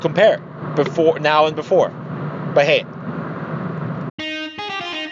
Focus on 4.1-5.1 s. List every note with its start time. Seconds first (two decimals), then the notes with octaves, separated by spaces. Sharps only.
4.19 D#4
4.59 G#4
4.70 G4
4.81 F4
4.92 D#4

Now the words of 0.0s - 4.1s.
compare before now and before. But hey,